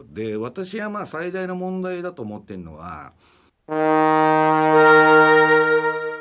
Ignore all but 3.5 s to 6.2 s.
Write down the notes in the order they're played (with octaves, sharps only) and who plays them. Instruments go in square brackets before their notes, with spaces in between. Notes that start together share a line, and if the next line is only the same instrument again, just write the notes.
[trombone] D#3
[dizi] A#4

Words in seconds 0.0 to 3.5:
で、私はまあ最大の問題だと思ってるのは、